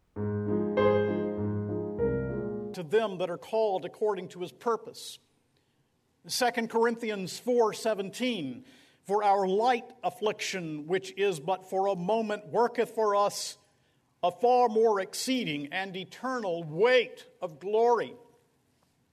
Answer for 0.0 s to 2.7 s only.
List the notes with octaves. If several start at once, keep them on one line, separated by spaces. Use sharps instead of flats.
G#2
F3 G#3 D#4
G#2 G#4 C5
F3 G#3 D#4
G#2
F3 G#3 D#4
C2 A#4
A#2 G#3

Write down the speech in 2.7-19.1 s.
to them that are called according to his purpose. 2 Corinthians 4 17. For our light affliction, which is but for a moment, worketh for us a far more exceeding and eternal weight of glory.